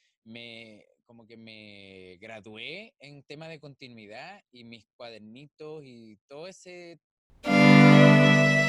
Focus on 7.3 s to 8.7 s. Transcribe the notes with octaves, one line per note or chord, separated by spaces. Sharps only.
D3 G3 B3 D4 F5
E5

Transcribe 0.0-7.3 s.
me como que me gradué en tema de continuidad y mis cuadernitos y todo ese